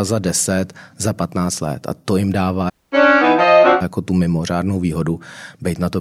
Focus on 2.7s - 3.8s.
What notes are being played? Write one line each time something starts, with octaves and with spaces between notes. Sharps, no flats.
C#4 D4
E3 B3 D#4
F3 D#5
F3 C4 D4 F#4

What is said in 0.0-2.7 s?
za 10, za 15 let. A to jim dává